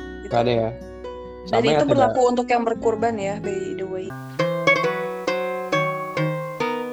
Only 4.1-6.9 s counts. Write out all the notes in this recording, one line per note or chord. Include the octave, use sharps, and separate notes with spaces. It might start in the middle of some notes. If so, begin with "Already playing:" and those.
Already playing: C3
E3 C5
C#5
C5
F#3 B4
F#3 C5
D#3 C#5
D#3 C5
B3 A#4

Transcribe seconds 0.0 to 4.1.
Nggak ada ya. Jadi Sama ya itu tidak- berlaku untuk yang berkurban ya, by the way.